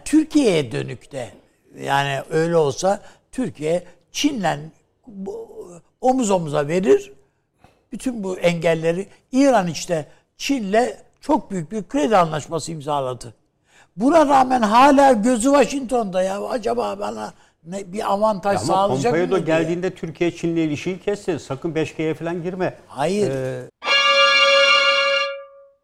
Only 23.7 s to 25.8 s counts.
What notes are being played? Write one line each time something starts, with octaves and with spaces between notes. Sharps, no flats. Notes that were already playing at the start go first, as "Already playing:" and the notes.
C#5 D6 F6 G#6